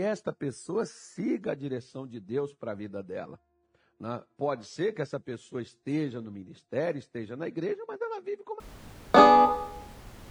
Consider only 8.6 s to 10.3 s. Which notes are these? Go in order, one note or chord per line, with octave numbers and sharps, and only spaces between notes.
B3 D4 G#4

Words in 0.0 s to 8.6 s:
esta pessoa siga a direção de Deus para a vida dela. Né? Pode ser que essa pessoa esteja no ministério, esteja na igreja, mas ela vive como